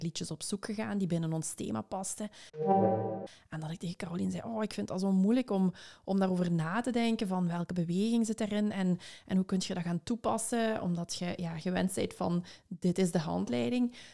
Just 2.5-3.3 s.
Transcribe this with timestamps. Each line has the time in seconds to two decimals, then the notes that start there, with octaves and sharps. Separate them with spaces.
2.56 D#3
2.65 G3
2.73 A2